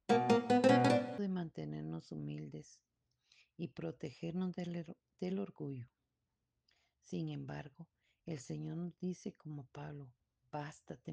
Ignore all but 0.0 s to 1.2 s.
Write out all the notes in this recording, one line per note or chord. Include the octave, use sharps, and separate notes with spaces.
B2 A#3
A#3
B3
C4
B2 C#4
C#4
D4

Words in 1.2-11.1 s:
de mantenernos humildes y protegernos del, del orgullo. Sin embargo, el Señor nos dice como Pablo, bástate